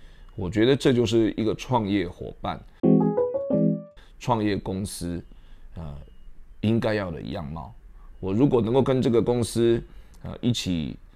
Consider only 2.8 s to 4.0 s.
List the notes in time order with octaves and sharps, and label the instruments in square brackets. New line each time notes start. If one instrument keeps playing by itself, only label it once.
[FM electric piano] E3 G#3 C4 [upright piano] F#4
[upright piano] G#4
B4
C#5
[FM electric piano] E3 G#3 C4 [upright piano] D5